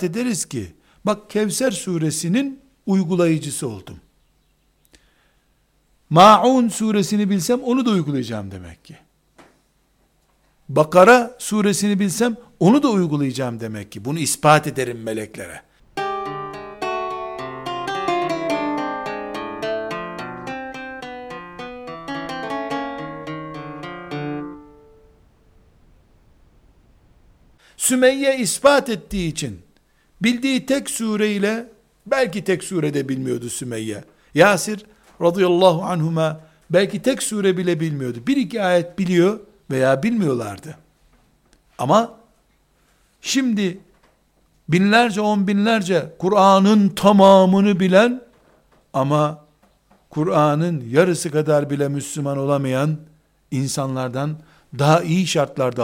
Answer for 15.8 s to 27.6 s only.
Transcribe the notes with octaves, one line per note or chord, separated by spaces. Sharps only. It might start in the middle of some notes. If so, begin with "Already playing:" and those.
G#3 G4
D3
G#3
A3 F#4
A3
C3
F#3 F4
G4
F#3
F4
D#3
E4
G#3 D4
C4
G#3
A2
A3
F3
B2
C4
C4
B3
F3
B3
E3
C#4
E3
C4
A3
C#4
A#3 C#4
D#3
D#3
D3
F3
D3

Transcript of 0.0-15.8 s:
ederiz ki, bak Kevser suresinin uygulayıcısı oldum. Ma'un suresini bilsem onu da uygulayacağım demek ki. Bakara suresini bilsem onu da uygulayacağım demek ki. Bunu ispat ederim meleklere.